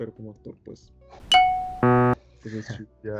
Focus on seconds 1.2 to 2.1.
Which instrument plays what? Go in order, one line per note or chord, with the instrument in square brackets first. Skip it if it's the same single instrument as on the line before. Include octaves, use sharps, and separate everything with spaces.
[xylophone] F#5 F#7
[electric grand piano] B2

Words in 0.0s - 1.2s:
pero como actor, pues,